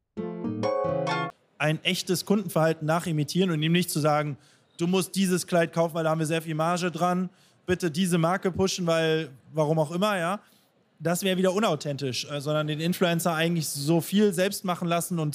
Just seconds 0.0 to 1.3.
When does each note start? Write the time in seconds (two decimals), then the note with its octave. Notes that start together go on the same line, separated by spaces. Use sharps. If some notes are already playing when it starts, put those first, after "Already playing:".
0.17 F3 A3 F4
0.44 A2 G3 A#3 D#4
0.63 G#4 C5 C#5 F#5 G#5 C#6
0.84 C#3 E3
1.07 F4 F5 A5 C#6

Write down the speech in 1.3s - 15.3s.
ein echtes Kundenverhalten nachimitieren und ihm nicht zu sagen, du musst dieses Kleid kaufen, weil da haben wir sehr viel Marge dran, bitte diese Marke pushen, weil warum auch immer, ja. Das wäre wieder unauthentisch, äh, sondern den Influencer eigentlich so viel selbst machen lassen und